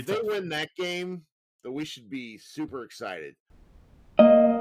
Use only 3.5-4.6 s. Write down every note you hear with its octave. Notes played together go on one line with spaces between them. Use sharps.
A#3 D#5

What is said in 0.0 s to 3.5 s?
If they win that game, then we should be super excited.